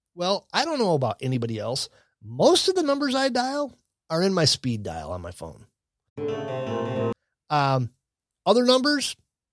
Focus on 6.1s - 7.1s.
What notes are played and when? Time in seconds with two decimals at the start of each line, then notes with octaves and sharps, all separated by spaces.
6.17 D3
6.28 C#3 A3
6.48 C3
6.66 A#2 A3
6.86 C3
6.96 A#2